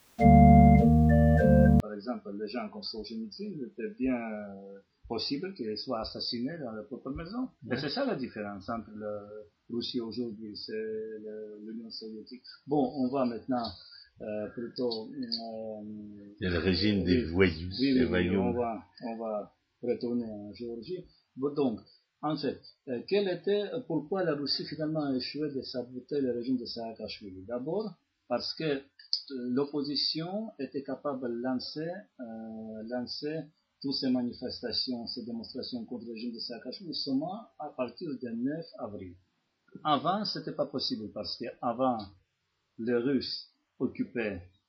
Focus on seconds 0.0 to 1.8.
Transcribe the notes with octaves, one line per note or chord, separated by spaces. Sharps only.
D2 D3 G3 A#3 F5
D#2 D#3 A#3
D5
D2 D3 G3 A#3 C5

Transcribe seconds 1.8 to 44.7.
par exemple les gens comme Solzhenitsyn, c'était bien euh, possible qu'ils soient assassinés dans leur propre maison. Et c'est ça la différence entre la Russie aujourd'hui, c'est l'Union soviétique. Bon, on va maintenant euh, plutôt. Euh, y a le régime des voyous. Oui, des oui, voyous. on va, on va retourner en Géorgie. Bon, donc, en fait, euh, quel était, pourquoi la Russie finalement a échoué de saboter le régime de Saakashvili? D'abord, parce que euh, l'opposition était capable de lancer, euh, lancer toutes ces manifestations, ces démonstrations contre le régime de Saakashvili seulement à partir du 9 avril. Avant, c'était pas possible parce que avant, les Russes occupaient